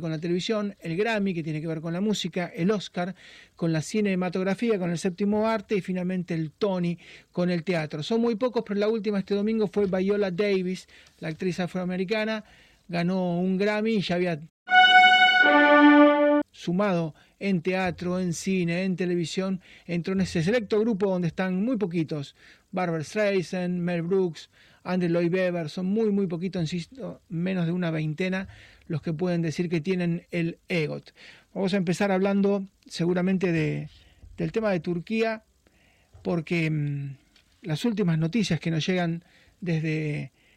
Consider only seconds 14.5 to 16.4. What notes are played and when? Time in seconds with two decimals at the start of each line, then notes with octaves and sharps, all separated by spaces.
14.72 F#5
15.47 D4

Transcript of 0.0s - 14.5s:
con la televisión, el Grammy, que tiene que ver con la música, el Oscar, con la cinematografía, con el séptimo arte y finalmente el Tony con el teatro. Son muy pocos, pero la última este domingo fue Viola Davis, la actriz afroamericana, ganó un Grammy y ya había